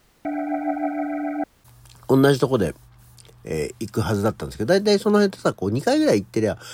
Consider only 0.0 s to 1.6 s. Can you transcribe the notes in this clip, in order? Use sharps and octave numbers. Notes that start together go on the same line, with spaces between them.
D4 E5 F#5 G5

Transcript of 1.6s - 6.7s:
同じとこで、えー、行くはずだったんですけど、だいたいその辺ってさ、こう2回ぐらい行ってりゃ、